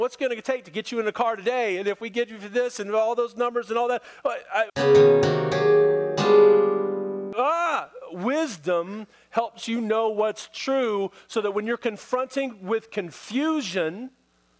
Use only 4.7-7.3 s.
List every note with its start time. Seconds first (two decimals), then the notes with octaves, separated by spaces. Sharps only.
4.76 C#3 A#3 B3 C#4
4.95 B2 D#3
5.23 C3 D#3 A#3 F#4
5.52 F#3 G4 G#4
6.17 G3 G#3 B3 D4 F4